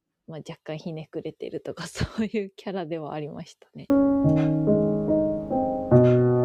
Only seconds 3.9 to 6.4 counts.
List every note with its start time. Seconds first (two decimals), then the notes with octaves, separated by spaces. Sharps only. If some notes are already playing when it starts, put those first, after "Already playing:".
Already playing: C#4
4.24 D#3
4.67 G#3
5.08 D#4
5.51 C4
5.91 B2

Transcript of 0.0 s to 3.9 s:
まあ若干ひねくれてるとか、 そういうキャラではありましたね。